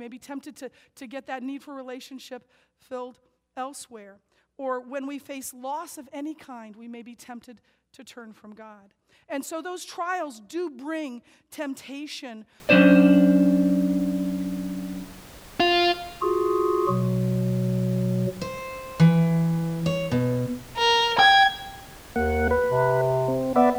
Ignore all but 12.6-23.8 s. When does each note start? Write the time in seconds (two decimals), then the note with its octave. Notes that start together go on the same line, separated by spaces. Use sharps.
12.69 F#3 C#4 D4 C5 D5
15.60 F4
16.22 F4 F#4 G#4
16.88 B2 F#3
18.41 C5
19.00 E3
19.86 C#5
20.11 B2
20.78 A#4
21.19 G5 G#6
22.16 D#2 A#3 F#5
22.51 B4
22.70 C3
23.28 C4
23.56 B3 B4 D5 E5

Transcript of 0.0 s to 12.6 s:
may be tempted to, to get that need for relationship filled elsewhere. Or when we face loss of any kind, we may be tempted to turn from God. And so those trials do bring temptation